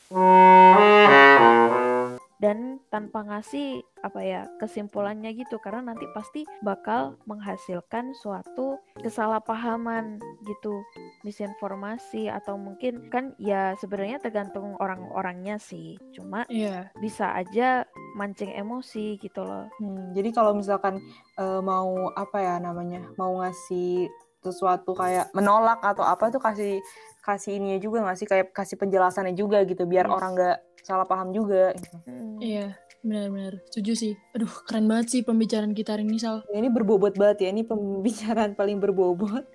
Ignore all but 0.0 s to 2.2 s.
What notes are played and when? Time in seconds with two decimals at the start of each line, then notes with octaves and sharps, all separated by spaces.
0.13 F#3
0.75 G#3
1.06 C#3
1.38 A#2
1.68 B2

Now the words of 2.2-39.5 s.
dan tanpa ngasih apa ya kesimpulannya gitu karena nanti pasti bakal menghasilkan suatu kesalahpahaman gitu misinformasi atau mungkin kan ya sebenarnya tergantung orang-orangnya sih cuma Iya. bisa aja mancing emosi gitu loh Hmm, jadi kalau misalkan eh, mau apa ya namanya, mau ngasih sesuatu kayak menolak atau apa tuh kasih kasih ininya juga nggak sih kayak kasih penjelasannya juga gitu biar Yes. orang nggak salah paham juga. gitu. Hmm. Iya, benar-benar. Setuju sih. Aduh, keren banget sih pembicaraan kita hari ini, Sal. Ya, ini berbobot banget ya, ini pembicaraan paling berbobot.